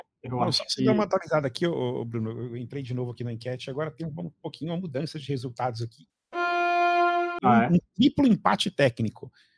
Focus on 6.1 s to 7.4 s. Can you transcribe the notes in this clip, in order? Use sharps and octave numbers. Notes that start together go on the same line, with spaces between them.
F4